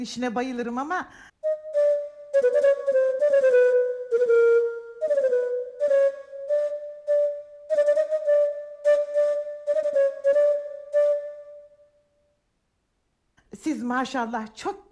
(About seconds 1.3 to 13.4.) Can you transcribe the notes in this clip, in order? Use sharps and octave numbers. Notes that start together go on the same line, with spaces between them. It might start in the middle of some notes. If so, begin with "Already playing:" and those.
D#5
D5
C#5
B4
D5
C#5
C#5
C5
D5
C#5
C5
B4
A#4
B4
A#4
D#5
D5
C#5
C5
B4
D5
C#5
D5
D5
D#5
D5
D5
D#5
D#5
D5
D5
D5
D5
D#5
D5
C#5
C#5
D5
D5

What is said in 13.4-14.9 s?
siz maşallah çok